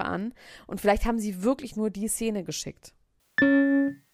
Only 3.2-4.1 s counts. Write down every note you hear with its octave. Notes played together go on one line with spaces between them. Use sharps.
C#4 A6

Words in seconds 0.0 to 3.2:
an. Und vielleicht haben sie wirklich nur die Szene geschickt.